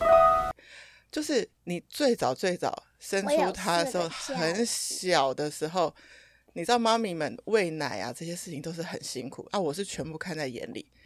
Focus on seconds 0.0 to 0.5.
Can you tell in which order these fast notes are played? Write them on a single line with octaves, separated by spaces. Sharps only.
E5 D#5 F#5 D#6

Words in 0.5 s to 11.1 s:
嗯、就是你最早最早生出他的时候，很小的时候，你知道妈咪们喂奶啊这些事情都是很辛苦啊，我是全部看在眼里。